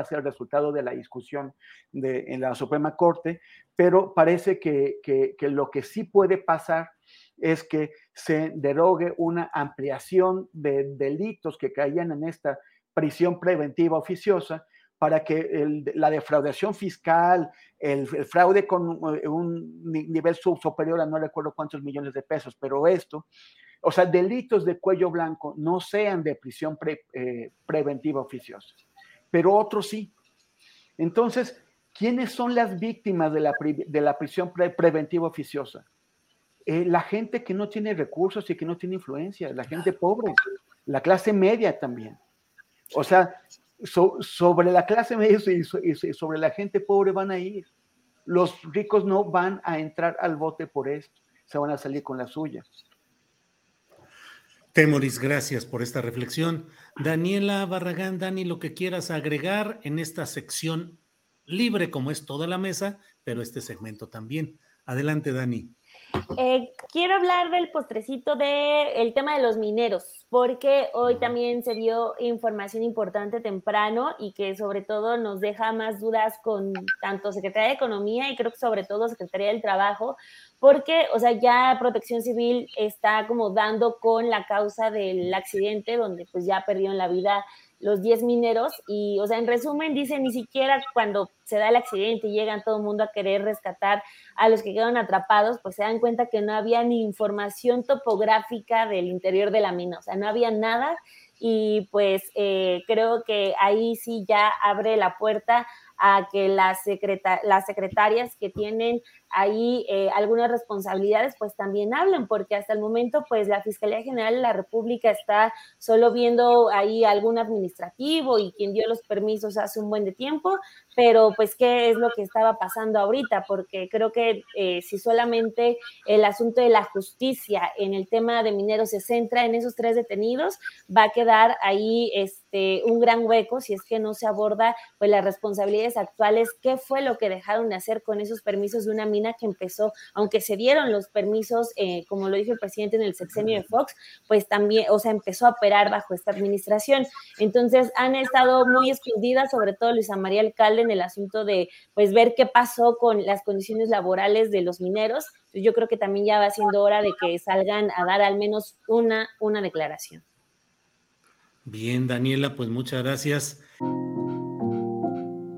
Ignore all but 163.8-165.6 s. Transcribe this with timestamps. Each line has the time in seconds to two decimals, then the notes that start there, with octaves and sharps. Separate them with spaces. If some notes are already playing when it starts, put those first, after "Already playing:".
Already playing: C3 F3 C4 D#4 A#5
164.15 C3 F3 D#4
164.60 A#2 G3 A#3 F4 G5
165.03 F3 C4 F4 F5